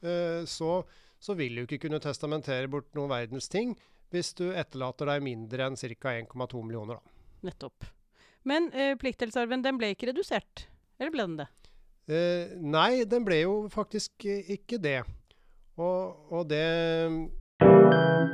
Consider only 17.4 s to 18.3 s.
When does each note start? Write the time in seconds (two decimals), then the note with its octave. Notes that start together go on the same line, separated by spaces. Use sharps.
17.61 C#3 E3 G3 A#3
17.92 G6